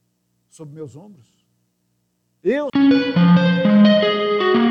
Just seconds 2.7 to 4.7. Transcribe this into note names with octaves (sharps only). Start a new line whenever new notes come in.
C#4
B4
F3
C5
G#3
D#5
G#4
F#4
A#3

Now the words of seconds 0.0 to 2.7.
sobre meus ombros. Eu